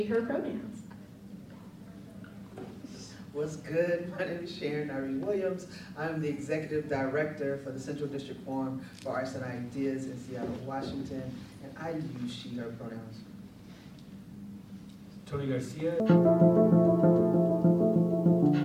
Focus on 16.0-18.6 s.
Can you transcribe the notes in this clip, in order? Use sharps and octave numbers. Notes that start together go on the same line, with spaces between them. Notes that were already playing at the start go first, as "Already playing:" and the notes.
Already playing: A3
F3
E4
F3
A3
F3
E4
F3
A3
F3
E4
F3
A3
F3
E4
F3
D3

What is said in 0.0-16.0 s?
her pronouns. What's good? My name is Sharon Nyree Williams. I'm the Executive Director for the Central District Forum for Arts and Ideas in Seattle, Washington, and I use she, her pronouns. Tony Garcia,